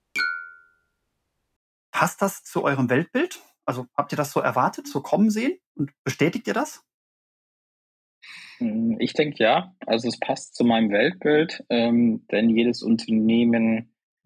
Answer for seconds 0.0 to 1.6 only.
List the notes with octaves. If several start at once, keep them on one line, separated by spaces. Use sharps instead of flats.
F6 F#6 C#7 D7